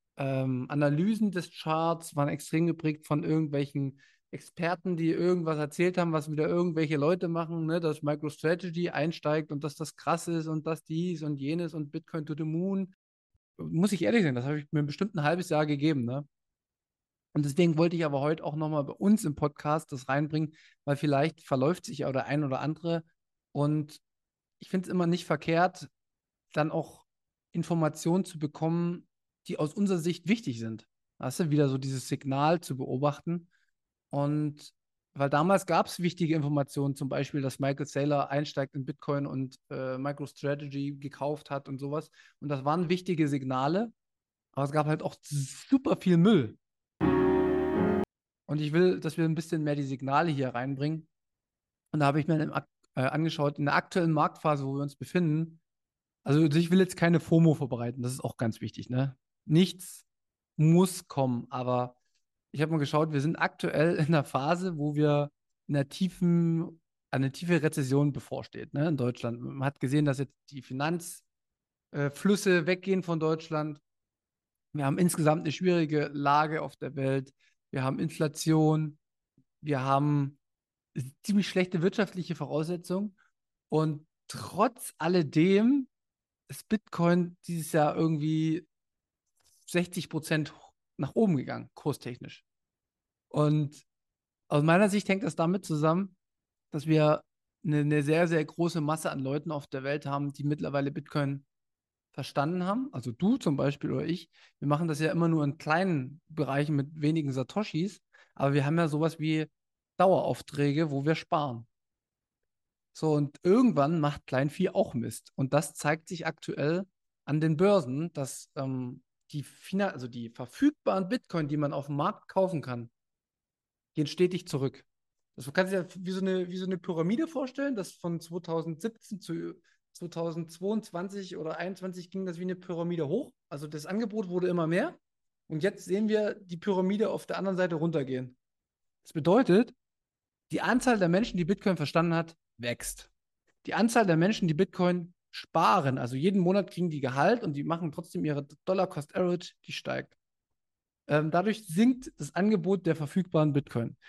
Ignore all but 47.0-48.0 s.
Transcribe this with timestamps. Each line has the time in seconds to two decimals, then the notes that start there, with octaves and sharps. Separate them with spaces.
47.01 D#2 D#3 F#3 C#4
47.74 F#2 F3 G#3 D#4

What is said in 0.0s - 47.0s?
ähm, Analysen des Charts, waren extrem geprägt von irgendwelchen Experten, die irgendwas erzählt haben, was wieder irgendwelche Leute machen, ne, dass MicroStrategy einsteigt und dass das krass ist und dass dies und jenes und Bitcoin to the Moon. Muss ich ehrlich sein, das habe ich mir bestimmt ein halbes Jahr gegeben, ne? Und deswegen wollte ich aber heute auch nochmal bei uns im Podcast das reinbringen, weil vielleicht verläuft sich ja der ein oder andere. Und ich finde es immer nicht verkehrt, dann auch Informationen zu bekommen, die aus unserer Sicht wichtig sind. Weißt du, wieder so dieses Signal zu beobachten. Und weil damals gab es wichtige Informationen, zum Beispiel, dass Michael Saylor einsteigt in Bitcoin und äh, MicroStrategy gekauft hat und sowas. Und das waren wichtige Signale, aber es gab halt auch super viel Müll.